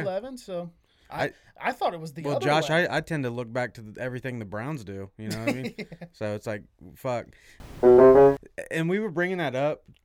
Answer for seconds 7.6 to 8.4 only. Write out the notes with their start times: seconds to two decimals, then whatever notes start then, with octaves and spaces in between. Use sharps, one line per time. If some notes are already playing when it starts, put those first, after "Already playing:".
7.83 B2
7.98 C3
8.15 C#3